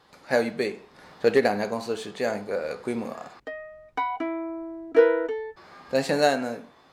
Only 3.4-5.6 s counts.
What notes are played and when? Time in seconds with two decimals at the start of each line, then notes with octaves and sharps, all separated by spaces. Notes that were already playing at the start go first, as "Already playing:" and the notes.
3.47 D#5
3.97 F#5 B5
4.20 E4
4.94 E4 A#4 B4
5.28 A4